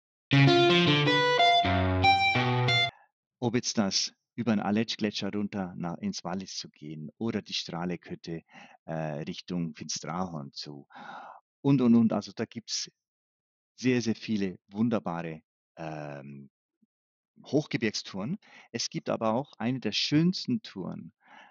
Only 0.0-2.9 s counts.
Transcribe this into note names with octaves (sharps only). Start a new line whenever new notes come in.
C#3
F4
F3
D3
B4
F5
F#2
G5
B2
F5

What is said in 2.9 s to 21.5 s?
Ob jetzt das über 'n Aletschgletscher runter na ins Wallis zu gehen oder die Strahleck-Hütte, äh, Richtung Finsteraarhorn zu und, und, und. Also, da gibt's sehr, sehr viele wunderbare, ähm, Hochgebirgstouren. Es gibt aber auch eine der schönsten Touren,